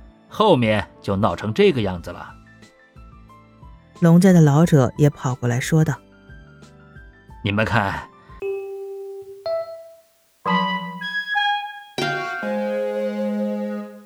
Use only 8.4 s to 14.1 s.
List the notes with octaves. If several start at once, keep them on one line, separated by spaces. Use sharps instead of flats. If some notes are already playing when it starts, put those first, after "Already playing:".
G4
E5
F3 F#3 A5 B5
G#6
G#5
F#4 F5 G5
G#3 C5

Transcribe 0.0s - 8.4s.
后面就闹成这个样子了。龙家的老者也跑过来说道：“你们看，